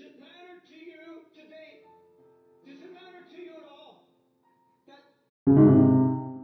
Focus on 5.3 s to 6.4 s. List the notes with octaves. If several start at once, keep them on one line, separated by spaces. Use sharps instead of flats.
C#3
G#2
C3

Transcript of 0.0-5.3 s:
it matter to you today? Does it matter to you at all that